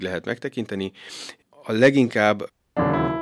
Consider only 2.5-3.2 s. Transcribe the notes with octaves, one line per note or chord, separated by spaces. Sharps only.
E1 D#2 C#3 F#3 D4
E4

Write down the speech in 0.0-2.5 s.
lehet megtekinteni, a leginkább